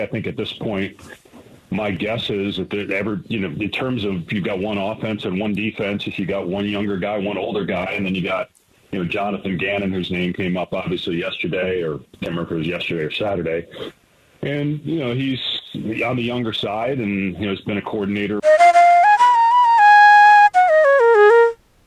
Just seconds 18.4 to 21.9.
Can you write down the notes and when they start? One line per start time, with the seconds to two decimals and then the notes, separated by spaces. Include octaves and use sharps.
18.44 D#5
18.59 F5
18.74 F5
19.04 G#5
19.19 B5
19.35 A#5
19.51 B5
19.65 A#5
19.79 G#5
20.55 F#5
20.69 D#5
20.85 C#5
21.00 A#4
21.15 G#4
21.30 A#4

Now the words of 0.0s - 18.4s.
I think at this point, my guess is that ever, you know, in terms of you've got one offense and one defense, if you got one younger guy, one older guy, and then you got, you know, Jonathan Gannon, whose name came up obviously yesterday, or I can't remember if it was yesterday or Saturday. And, you know, he's on the younger side, and you know, has been a coordinator